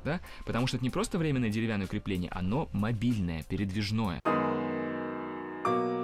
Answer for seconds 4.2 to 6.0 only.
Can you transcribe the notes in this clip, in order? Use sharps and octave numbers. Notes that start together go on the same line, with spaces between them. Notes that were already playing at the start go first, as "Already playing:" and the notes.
F#2 D#3 G#3 B3 D#6
B2 F#3 A#3 D6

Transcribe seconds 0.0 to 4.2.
да? Потому что это не просто временное деревянное укрепление, оно мобильное, передвижное.